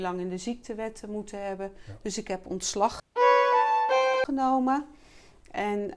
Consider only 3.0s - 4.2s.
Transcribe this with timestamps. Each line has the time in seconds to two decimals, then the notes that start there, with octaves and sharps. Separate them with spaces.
3.17 B4 C#5
3.55 A5
3.89 C5 G5